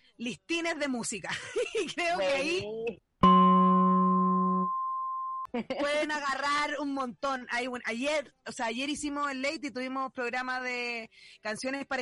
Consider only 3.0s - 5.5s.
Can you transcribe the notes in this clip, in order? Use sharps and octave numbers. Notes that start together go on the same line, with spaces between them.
F#3 C6